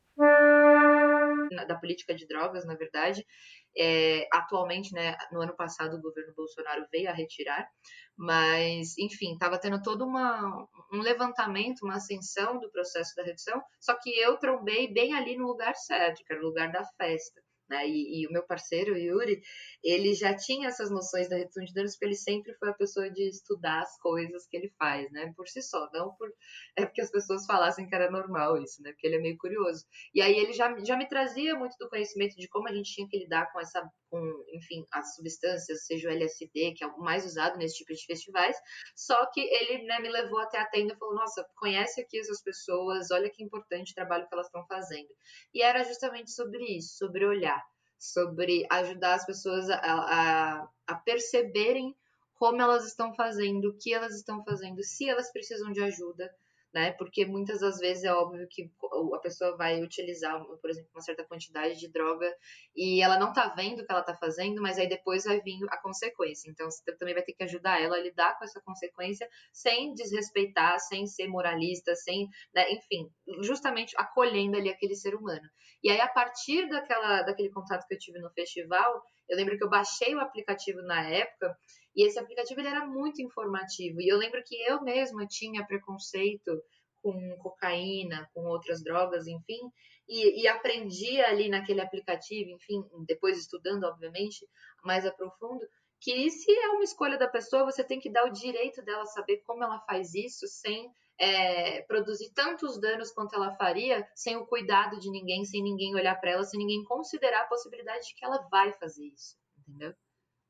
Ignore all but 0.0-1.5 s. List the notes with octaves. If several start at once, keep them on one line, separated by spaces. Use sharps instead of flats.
D4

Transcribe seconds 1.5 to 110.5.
da política de drogas, na verdade, é, atualmente, né, no ano passado o governo Bolsonaro veio a retirar, mas, enfim, estava tendo todo uma, um levantamento, uma ascensão do processo da redução, só que eu trombei bem ali no lugar certo, que era o lugar da festa. Né? E, e, o meu parceiro, o Yuri, ele já tinha essas noções da redução de danos, porque ele sempre foi a pessoa de estudar as coisas que ele faz, né? Por si só, não por é porque as pessoas falassem que era normal isso, né? Porque ele é meio curioso. E aí ele já, já me trazia muito do conhecimento de como a gente tinha que lidar com essa com, enfim, as substâncias, seja o LSD, que é o mais usado nesse tipo de festivais. Só que ele né, me levou até a tenda e falou: Nossa, conhece aqui essas pessoas, olha que importante o trabalho que elas estão fazendo. E era justamente sobre isso, sobre olhar, sobre ajudar as pessoas a, a, a perceberem como elas estão fazendo, o que elas estão fazendo, se elas precisam de ajuda né? Porque muitas das vezes é óbvio que a pessoa vai utilizar, por exemplo, uma certa quantidade de droga e ela não tá vendo o que ela tá fazendo, mas aí depois vai vir a consequência. Então você também vai ter que ajudar ela a lidar com essa consequência sem desrespeitar, sem ser moralista, sem, né? enfim, justamente acolhendo ali aquele ser humano. E aí a partir daquela, daquele contato que eu tive no festival, eu lembro que eu baixei o aplicativo na época e esse aplicativo ele era muito informativo. E eu lembro que eu mesma tinha preconceito com cocaína, com outras drogas, enfim, e, e aprendi ali naquele aplicativo, enfim, depois estudando, obviamente, mais a profundo, que se é uma escolha da pessoa, você tem que dar o direito dela saber como ela faz isso sem é, produzir tantos danos quanto ela faria, sem o cuidado de ninguém, sem ninguém olhar para ela, sem ninguém considerar a possibilidade de que ela vai fazer isso, entendeu?